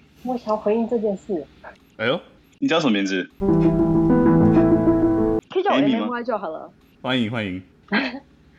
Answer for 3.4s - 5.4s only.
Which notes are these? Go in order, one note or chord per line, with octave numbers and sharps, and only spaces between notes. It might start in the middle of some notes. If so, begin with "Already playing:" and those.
Already playing: G3
E3
E4
E3
E3
B3
E3
A2
E4
E4
E4
E4
A3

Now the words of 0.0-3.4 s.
我想回应这件事。哎呦，你叫什么名字？